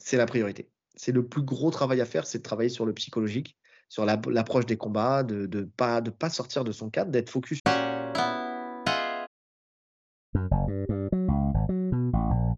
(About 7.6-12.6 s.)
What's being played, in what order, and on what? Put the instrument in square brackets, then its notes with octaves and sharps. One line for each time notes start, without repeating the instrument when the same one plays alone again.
[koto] A#2 C#4 F#4 G4 F#5 G#5
B3 E4
F4 G#4 D#5 E5 F#5
[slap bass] F#2
F#1
G2
G2
F#3
C#2
G#1
F#3
B2
A1
A#1